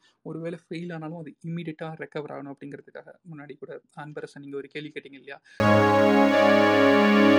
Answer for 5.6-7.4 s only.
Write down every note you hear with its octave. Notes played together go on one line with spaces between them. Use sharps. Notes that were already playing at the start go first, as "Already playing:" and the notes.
Already playing: G#2 G#3 C#4 C#5
D5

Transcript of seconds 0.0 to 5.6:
ஒருவேளை ஃபெயில் ஆனாலும் அது இமீடியட்டாக ரெக்கவர் ஆகணும் அப்படிங்கிறதுக்காக முன்னாடி கூட அன்பரசன் நீங்கள் ஒரு கேள்வி கேட்டிங்க இல்லையா?